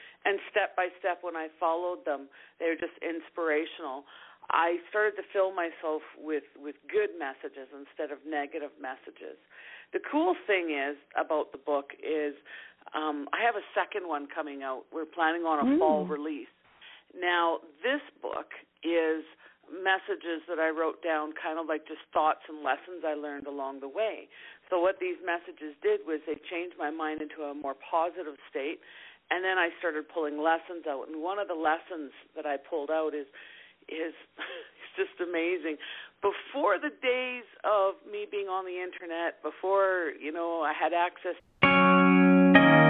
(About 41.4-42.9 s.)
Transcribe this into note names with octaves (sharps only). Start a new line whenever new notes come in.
F#3 C#4 C#5
D#3 A#3 C#4 D#5